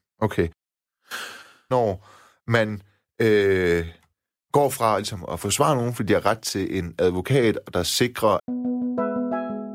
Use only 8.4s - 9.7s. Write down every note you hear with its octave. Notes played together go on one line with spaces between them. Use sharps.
B3
B3
B3
G#3 B4 E5
B3
F#4 E5 G#5
G#3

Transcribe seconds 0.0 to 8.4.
okay. Når man øh, går fra ligesom, at forsvare nogen, fordi de har ret til en advokat, der sikrer,